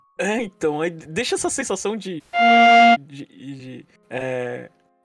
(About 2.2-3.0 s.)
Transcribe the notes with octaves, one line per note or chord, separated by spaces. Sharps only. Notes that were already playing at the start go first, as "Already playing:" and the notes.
A#3 F5